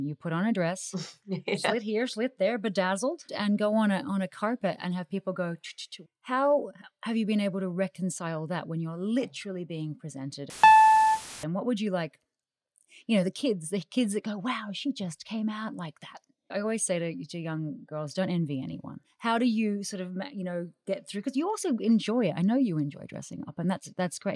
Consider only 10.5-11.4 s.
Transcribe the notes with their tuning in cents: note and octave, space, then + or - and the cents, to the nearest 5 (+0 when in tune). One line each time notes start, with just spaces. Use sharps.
A5 -10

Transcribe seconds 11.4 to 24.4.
And what would you like? You know, the kids, the kids that go, "Wow, she just came out like that." I always say to, to young girls, don't envy anyone. How do you sort of, you know, get through? Because you also enjoy it. I know you enjoy dressing up, and that's that's great.